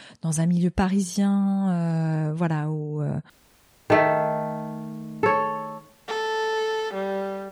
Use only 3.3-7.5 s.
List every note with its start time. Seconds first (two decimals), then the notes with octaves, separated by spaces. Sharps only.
3.90 D#3 A3
5.23 A4 C#5
6.08 A4
6.94 G3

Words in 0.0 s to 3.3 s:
dans un milieu parisien, euh, voilà, où